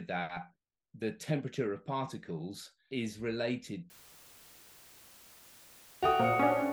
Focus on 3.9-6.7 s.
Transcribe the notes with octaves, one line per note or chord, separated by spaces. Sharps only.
F#4 A4 E5 G5 D#6 F7
A#2 C5 C#7
C#4 D4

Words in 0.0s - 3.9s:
that the temperature of particles is related